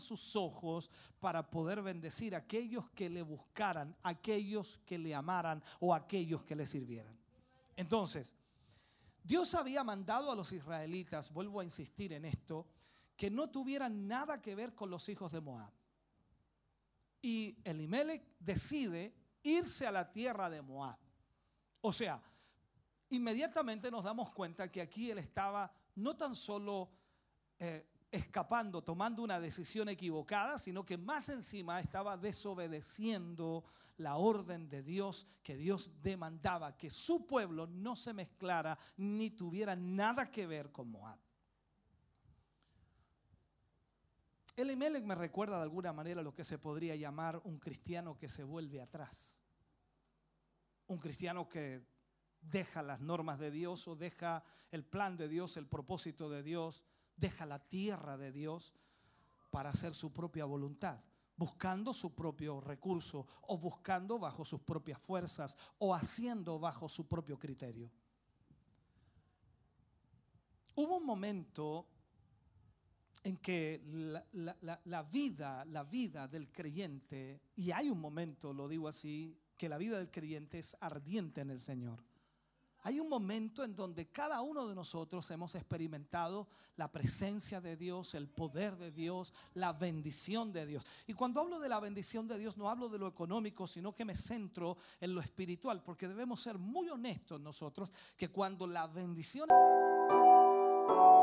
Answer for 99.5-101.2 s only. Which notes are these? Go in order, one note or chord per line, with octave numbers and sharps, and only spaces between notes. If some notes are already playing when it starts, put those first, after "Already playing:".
Already playing: G3 B3 E4 C5
G3 B3 E4 D5
F#3 A3 D4 E5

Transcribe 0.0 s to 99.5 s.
sus ojos para poder bendecir a aquellos que le buscaran, aquellos que le amaran o aquellos que le sirvieran. Entonces, Dios había mandado a los israelitas, vuelvo a insistir en esto, que no tuvieran nada que ver con los hijos de Moab. Y Elimelech decide irse a la tierra de Moab. O sea, inmediatamente nos damos cuenta que aquí él estaba no tan solo eh, escapando, tomando una decisión equivocada, sino que más encima estaba desobedeciendo la orden de Dios que Dios demandaba, que su pueblo no se mezclara ni tuviera nada que ver con Moab. Elimelech me recuerda de alguna manera lo que se podría llamar un cristiano que se vuelve atrás. Un cristiano que deja las normas de Dios o deja el plan de Dios, el propósito de Dios, deja la tierra de Dios para hacer su propia voluntad, buscando su propio recurso o buscando bajo sus propias fuerzas o haciendo bajo su propio criterio. Hubo un momento en que la, la- la- vida, la vida del creyente, y hay un momento, lo digo así, que la vida del creyente es ardiente en el Señor. Hay un momento en donde cada uno de nosotros hemos experimentado la presencia de Dios, el poder de Dios, la bendición de Dios. Y cuando hablo de la bendición de Dios, no hablo de lo económico, sino que me centro en lo espiritual, porque debemos ser muy honestos nosotros, que cuando la bendición